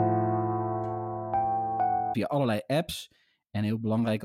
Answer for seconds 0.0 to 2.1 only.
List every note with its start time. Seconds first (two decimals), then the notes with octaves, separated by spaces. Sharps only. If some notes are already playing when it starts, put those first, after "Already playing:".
Already playing: A2 F3 A3 F#5
1.34 G5
1.80 F#5